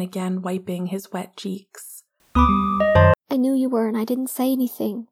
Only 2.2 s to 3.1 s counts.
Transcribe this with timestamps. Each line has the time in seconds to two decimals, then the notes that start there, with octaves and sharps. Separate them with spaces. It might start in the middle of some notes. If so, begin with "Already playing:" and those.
2.35 D2 B3 B5 D6 D#6
2.49 G3
2.80 D#5
2.95 F#2 D#3 C5 A5 C6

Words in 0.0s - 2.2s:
again, wiping his wet cheeks.